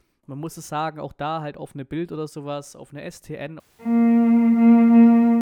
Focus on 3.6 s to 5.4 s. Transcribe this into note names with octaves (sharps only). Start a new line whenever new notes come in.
A#3
A#3
A#3